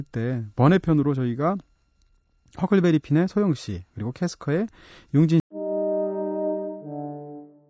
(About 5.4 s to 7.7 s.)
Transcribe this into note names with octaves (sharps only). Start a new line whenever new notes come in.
G3 D#4
D3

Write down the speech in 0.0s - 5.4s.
때, 번외편으로 저희가 허클베리핀의 소영 씨, 그리고 캐스커의 용진